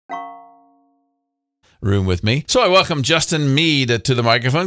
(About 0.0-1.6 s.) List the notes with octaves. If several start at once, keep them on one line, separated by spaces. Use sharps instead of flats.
C#4 A#4 F5 A#5 C#6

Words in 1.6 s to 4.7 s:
room with me. So I welcome Justin Meade to the microphone.